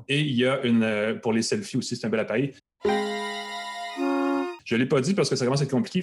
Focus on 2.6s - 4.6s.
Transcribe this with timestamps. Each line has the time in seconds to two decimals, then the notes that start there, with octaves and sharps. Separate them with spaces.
2.85 G#3 F5 G5 B5 A#6
3.97 C#4 F4 A#5 D#6